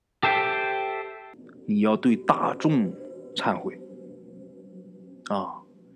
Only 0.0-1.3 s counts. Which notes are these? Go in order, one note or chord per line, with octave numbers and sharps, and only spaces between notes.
G4 A4 C5 E5 G5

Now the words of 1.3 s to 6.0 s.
你要对大众忏悔。”啊，